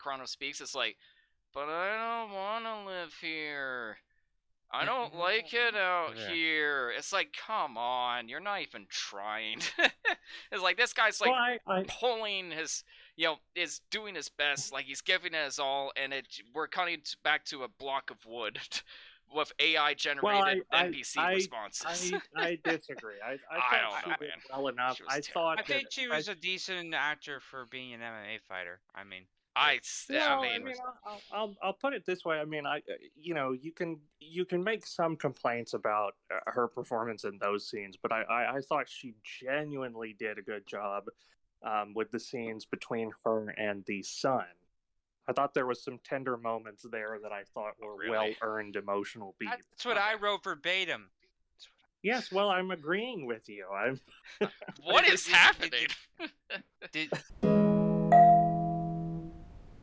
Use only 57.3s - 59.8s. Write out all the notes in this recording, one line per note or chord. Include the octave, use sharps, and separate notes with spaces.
E3 G#3 C#4
F5